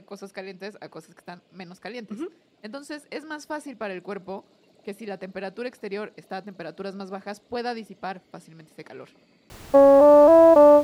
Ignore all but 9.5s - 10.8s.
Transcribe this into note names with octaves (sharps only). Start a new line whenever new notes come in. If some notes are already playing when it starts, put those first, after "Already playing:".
C#4
D4
E4
D4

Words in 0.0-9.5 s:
cosas calientes a cosas que están menos calientes. Entonces, es más fácil para el cuerpo que si la temperatura exterior está a temperaturas más bajas, pueda disipar fácilmente ese calor.